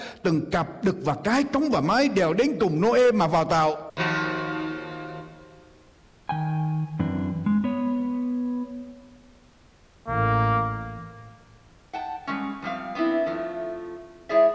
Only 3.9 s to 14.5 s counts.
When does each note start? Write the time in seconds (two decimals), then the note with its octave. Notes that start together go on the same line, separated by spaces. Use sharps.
3.97 D#2 F3 F#4
6.29 D#3 G5 G#5
6.99 F#2 E3 C4 D4
7.46 G#3
7.64 B3 C#5
10.08 A1 A#3
11.93 F#5 G5 A5
12.27 G3 G#3 C#4
12.62 F3 G3 C4 F5
12.95 B3 C4 D4 E4
13.26 F2 F3 A3
14.29 G#3 E4 G#4 C#5 D5 E5